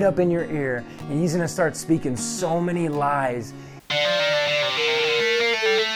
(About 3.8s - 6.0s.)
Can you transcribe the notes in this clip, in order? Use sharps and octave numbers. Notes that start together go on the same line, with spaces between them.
D3 D5
F3
D#3
D3
D3
C3
D3 A#4
C3
D3
D#3
D3
A3
A#3
A3
G3 A4
A3